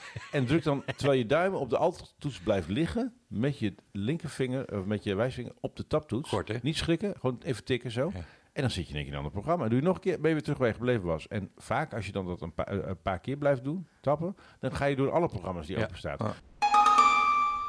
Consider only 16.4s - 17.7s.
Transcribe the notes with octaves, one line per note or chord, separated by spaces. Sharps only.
G#5
D#6
D#6
D6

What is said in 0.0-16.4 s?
en druk dan, terwijl je duim op de alt-toets blijft liggen... met je linkervinger, of met je wijsvinger op de tabtoets. Kort, hè? Niet schrikken, gewoon even tikken zo. Ja. En dan zit je in één keer in een ander programma. En doe je nog een keer, ben je weer terug waar je gebleven was. En vaak, als je dan dat een, pa- eh, een paar keer blijft doen, tappen... dan ga je door alle programma's die Ja. openstaan. Ah, ah.